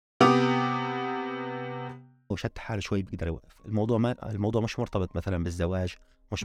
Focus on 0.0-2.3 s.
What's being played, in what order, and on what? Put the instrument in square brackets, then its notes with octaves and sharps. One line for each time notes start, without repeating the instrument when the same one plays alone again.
[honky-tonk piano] C3 B3 G4 D6 D#6 F7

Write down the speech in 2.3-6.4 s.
وشد حاله شوي بيقدر يوقف. الموضوع ما الموضوع مش مرتبط مثلا بالزواج مش